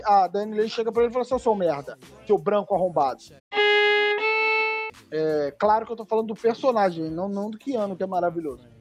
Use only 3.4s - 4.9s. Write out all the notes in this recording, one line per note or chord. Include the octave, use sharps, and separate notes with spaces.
G#4
A4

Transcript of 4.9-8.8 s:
É, claro que eu tô falando do personagem, não, não do Keanu, que é maravilhoso.